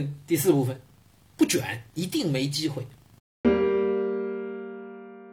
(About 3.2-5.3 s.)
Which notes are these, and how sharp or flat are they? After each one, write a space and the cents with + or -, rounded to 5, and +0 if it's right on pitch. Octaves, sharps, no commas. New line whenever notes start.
G3 +0 A#3 +0